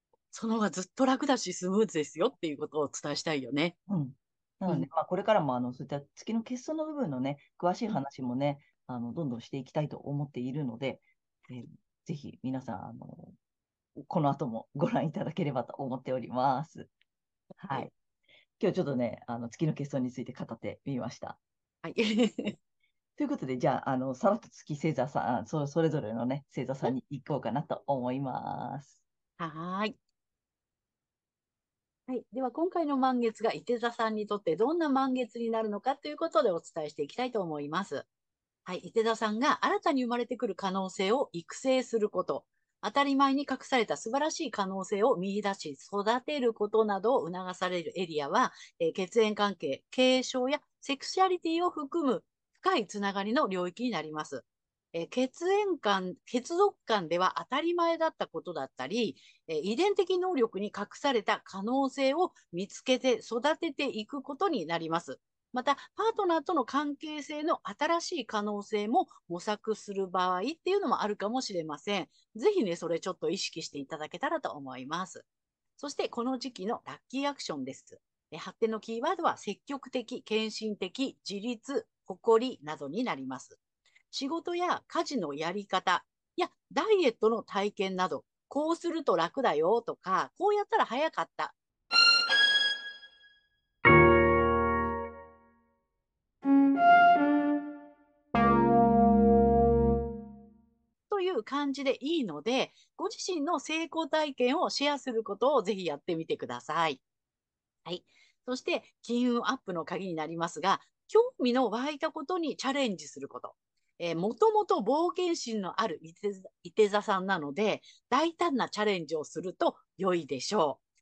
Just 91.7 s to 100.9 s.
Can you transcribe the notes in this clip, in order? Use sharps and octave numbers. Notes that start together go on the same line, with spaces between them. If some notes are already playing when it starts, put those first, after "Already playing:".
F6
G#6
D#2 A#2 A#4 C#5
C#4
F5
D4
C#2 A#3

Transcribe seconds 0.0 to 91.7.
その方がずっと楽だし、スムーズですよっていうことをお伝えしたいよね。うん。なので、まあ、これからも、あの、そういった月の欠損の部分のね、詳しい話もね、あの、どんどんしていきたいと思っているので、えー、ぜひ皆さん、あの、この後もご覧いただければと思っております。はい。今日ちょっとね、あの、月の欠損について語ってみました。はい。ということで、じゃあ、あの、さらっと月星座さん、そそれぞれのね、星座さんに行こうかなと思います。はい。はい。では、今回の満月が伊手座さんにとってどんな満月になるのかということでお伝えしていきたいと思います。はい。伊手座さんが新たに生まれてくる可能性を育成すること。当たり前に隠された素晴らしい可能性を見出し、育てることなどを促されるエリアは、えー、血縁関係、継承やセクシャリティを含む深いつながりの領域になります。え血縁間、血族間では当たり前だったことだったり、え遺伝的能力に隠された可能性を見つけて育てていくことになります。また、パートナーとの関係性の新しい可能性も模索する場合っていうのもあるかもしれません。ぜひね、それちょっと意識していただけたらと思います。そして、この時期のラッキーアクションです。発展のキーワードは積極的、献身的、自立、誇りなどになります。仕事や家事のやり方やダイエットの体験など、こうすると楽だよとか、こうやったら早かった